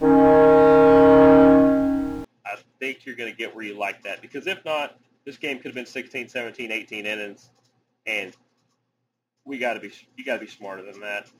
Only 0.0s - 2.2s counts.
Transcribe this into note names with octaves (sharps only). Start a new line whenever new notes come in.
D#3 C#4